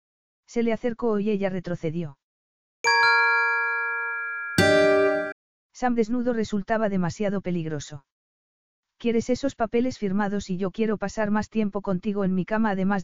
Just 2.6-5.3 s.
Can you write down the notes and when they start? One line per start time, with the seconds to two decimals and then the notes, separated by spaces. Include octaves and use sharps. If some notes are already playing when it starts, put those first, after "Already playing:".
2.84 A#4 A#5 C#6 G#6 D7
3.03 F6 D7
4.58 D4 G4 D5 D#5 G6